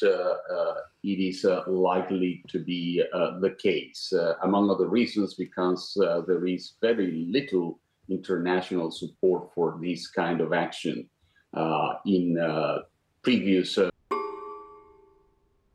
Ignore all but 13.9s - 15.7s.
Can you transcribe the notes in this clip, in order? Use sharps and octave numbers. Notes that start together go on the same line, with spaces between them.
E4 G4 G#4 A5